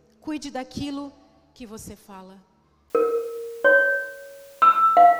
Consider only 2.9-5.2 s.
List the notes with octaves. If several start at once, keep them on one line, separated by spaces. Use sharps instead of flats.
A#4
C#5
E6
F5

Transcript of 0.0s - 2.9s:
cuide daquilo que você fala.